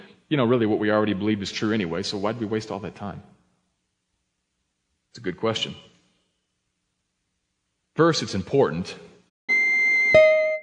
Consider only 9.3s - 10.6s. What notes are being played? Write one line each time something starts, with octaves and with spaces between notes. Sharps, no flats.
C7
D#5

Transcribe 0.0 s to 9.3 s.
you know, really what we already believe is true anyway, so why'd we waste all that time? It's a good question. First, it's important